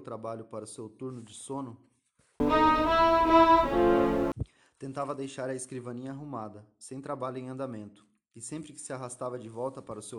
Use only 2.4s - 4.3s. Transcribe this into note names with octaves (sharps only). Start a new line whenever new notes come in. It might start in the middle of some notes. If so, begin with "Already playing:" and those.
Already playing: D3 B3
D#4
E4
E4
F3 A3 C#4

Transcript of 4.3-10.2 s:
tentava deixar a escrivaninha arrumada, sem trabalho em andamento, e sempre que se arrastava de volta para o seu